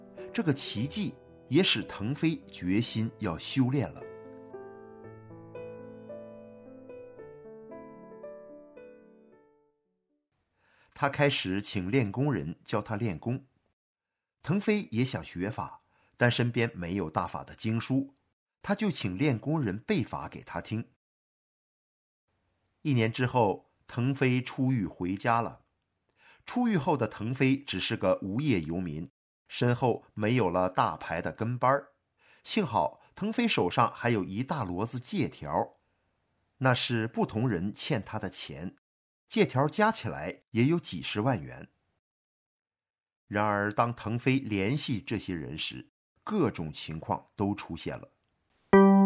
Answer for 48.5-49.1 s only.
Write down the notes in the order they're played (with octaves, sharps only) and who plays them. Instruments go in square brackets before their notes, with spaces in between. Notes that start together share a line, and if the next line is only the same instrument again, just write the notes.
[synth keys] G3